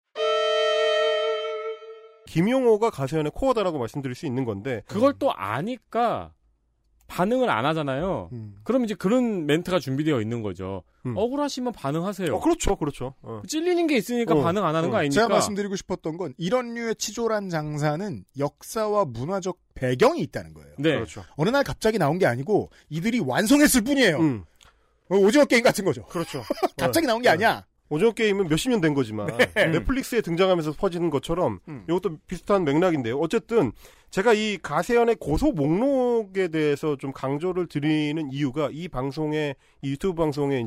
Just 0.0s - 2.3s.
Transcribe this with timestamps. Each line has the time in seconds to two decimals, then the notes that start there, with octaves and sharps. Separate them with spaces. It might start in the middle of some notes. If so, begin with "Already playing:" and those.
0.16 A4 D#5 E5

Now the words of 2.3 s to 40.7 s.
김용호가 가세현의 코어다라고 말씀드릴 수 있는 건데 그걸 또 아니까 반응을 안 하잖아요. 그럼 이제 그런 멘트가 준비되어 있는 거죠. 억울하시면 반응하세요. 어, 그렇죠, 그렇죠. 어. 찔리는 게 있으니까 어, 반응 안 하는 어. 거 아닙니까? 제가 말씀드리고 싶었던 건 이런 류의 치졸한 장사는 역사와 문화적 배경이 있다는 거예요. 네. 그렇죠. 어느 날 갑자기 나온 게 아니고 이들이 완성했을 뿐이에요. 음. 어, 오징어 게임 같은 거죠. 그렇죠. 갑자기 나온 게 아니야. 오징어 게임은 몇십 년 된 거지만 네. 넷플릭스에 등장하면서 퍼지는 것처럼 음. 이것도 비슷한 맥락인데요. 어쨌든 제가 이 가세현의 고소 목록에 대해서 좀 강조를 드리는 이유가 이 방송의 이 유튜브 방송의